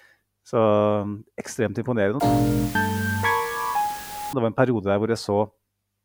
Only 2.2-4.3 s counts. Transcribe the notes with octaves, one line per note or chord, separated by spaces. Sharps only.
A1 B2 G#3 D4 A#4 F5
G2 A3 A5 G6
A#4 A5 B5 C#6 D6 G#6
G#5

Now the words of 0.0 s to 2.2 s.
Så ekstremt imponerende.